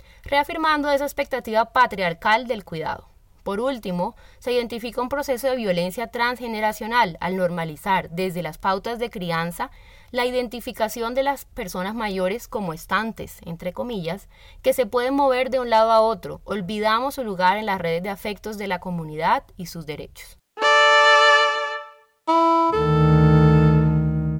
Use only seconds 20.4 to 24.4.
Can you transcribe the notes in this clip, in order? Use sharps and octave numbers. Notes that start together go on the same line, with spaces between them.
A4 D5
E4
D2 D#3 A4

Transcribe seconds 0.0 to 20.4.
reafirmando esa expectativa patriarcal del cuidado. Por último, se identifica un proceso de violencia transgeneracional al normalizar desde las pautas de crianza la identificación de las personas mayores como estantes, entre comillas, que se pueden mover de un lado a otro. Olvidamos su lugar en las redes de afectos de la comunidad y sus derechos.